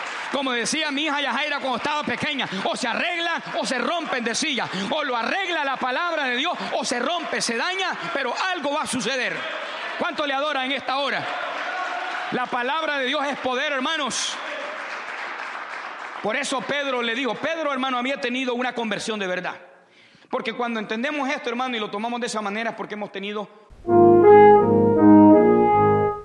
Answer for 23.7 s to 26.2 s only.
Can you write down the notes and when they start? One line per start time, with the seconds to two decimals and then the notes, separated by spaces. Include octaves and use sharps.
23.87 G#2 D#3 A#3 F4
24.23 G#1 G#2 D#3 G#4
24.60 G#1 G#2 F3 A#3 A#4
24.96 G#2 G#3 D#4
25.33 A#1 A#2 A#3 G#4
25.70 G#1 G#2 D#3